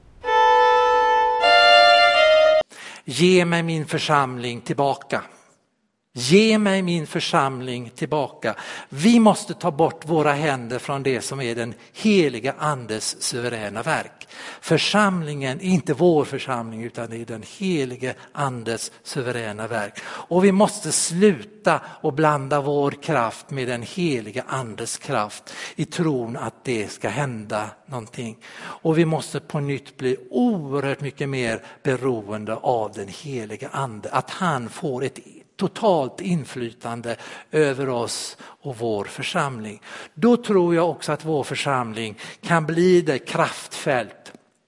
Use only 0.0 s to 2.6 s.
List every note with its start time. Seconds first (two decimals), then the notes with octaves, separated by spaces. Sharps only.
0.24 A4 B4
1.41 D5 F5
2.16 D#5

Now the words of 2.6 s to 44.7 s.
Ge mig min församling tillbaka. Ge mig min församling tillbaka. Vi måste ta bort våra händer från det som är den heliga andes suveräna verk. Församlingen är inte vår församling utan det är den helige andes suveräna verk. Och vi måste sluta och blanda vår kraft med den heliga andes kraft i tron att det ska hända någonting. Och vi måste på nytt bli oerhört mycket mer beroende av den heliga ande. Att han får ett totalt inflytande över oss och vår församling. Då tror jag också att vår församling kan bli det kraftfält,